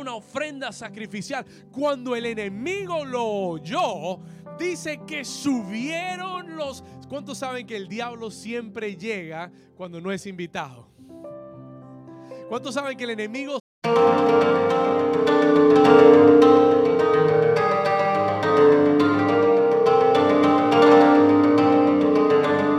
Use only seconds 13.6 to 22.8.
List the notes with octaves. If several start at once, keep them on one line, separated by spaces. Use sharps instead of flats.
F3 A#3
G2 C4
A#3
G2
C4
D3 A#3
F3 A#3
G2
G2 C4
G#3
C3
F2
F2 D4
F2
F2
C3
C4
D3 A#3
D3
G#2
G#2
F2 C4
F2
C3
F3
F2 D#4
D#3
A#2
A#2
G3 G#4
G3
G3 G4
G3
G#2
F3
F2 D#4
D3
G2
F3
G#2 F4
G3
G4
G3 A#3
G3
C3
F2
C3 C4
C3
G2 D4
G#3
G#3 C4
A#2
G3 A#3
G3 D4
C4
G3 A#3
G#2
G#3
A#2
G2 C4
G#3
G3
F2
G#3
D3
G2 D4
G#3